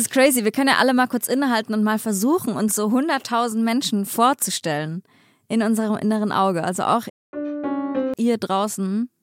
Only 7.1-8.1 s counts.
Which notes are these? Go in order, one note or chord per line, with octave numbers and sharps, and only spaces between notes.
D4
C#4
C4